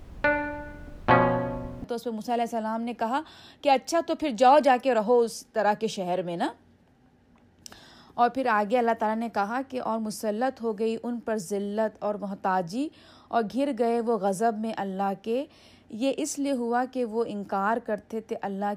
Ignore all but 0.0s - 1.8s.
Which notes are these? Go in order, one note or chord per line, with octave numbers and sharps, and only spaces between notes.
D4
B2 F3 C#4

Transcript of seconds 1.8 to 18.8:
تو اس پہ موسیٰ علیہ السلام نے کہا کہ اچھا تو پھر جاؤ جا کے رہو اس طرح کے شہر میں نا۔ اور پھر آگے اللہ تعالیٰ نے کہا کہ اور مسلط ہو گئی ان پر ذلت اور محتاجی اور گھر گئے وہ غضب میں اللہ کے۔ یہ اس لیے ہوا کہ وہ انکار کرتے تھے اللہ